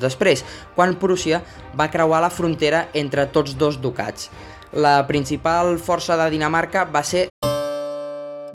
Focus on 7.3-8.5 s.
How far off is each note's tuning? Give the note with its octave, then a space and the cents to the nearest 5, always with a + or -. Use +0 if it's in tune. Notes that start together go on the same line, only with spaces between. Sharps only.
D3 -20 C5 +0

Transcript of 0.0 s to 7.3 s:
després, quan Prússia va creuar la frontera entre tots dos ducats. La principal força de Dinamarca va ser